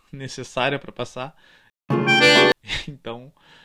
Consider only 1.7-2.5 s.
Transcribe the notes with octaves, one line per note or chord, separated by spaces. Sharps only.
C#3 A3 F4
G5
D4 B4
E4 F#4 G#4